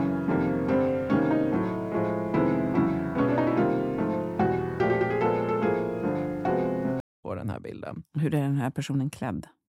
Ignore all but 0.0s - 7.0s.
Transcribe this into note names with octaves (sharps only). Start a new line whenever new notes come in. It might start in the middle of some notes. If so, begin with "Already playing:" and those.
Already playing: F#2 C#3 E3 C#4
F2 C3 D#3 G3 A#3
G2 D3 G3 C4
C3 D#3 G3 A#3 C#4
D#4
A2 F#3 A3
A2 F3 G#3
F2 C3 D#3 G#3 B3 E4
E2 C#3 F#3 E4
B2 G#3 B3 C#4
D4
D#4
E4
C3 D#3 G3 A#3 F4
G#2 F3 A3
E2 B2 G3 F#4
A#2 F3 A3 G4
G4
G4
G#4
A#2 F3 G#3 B3 A4
A4
A2 F3 A#3 G#4
G2 D3 F3
C3 F3 G#3 B3 F#4
C3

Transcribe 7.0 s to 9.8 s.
på den här bilden. Hur är den här personen klädd?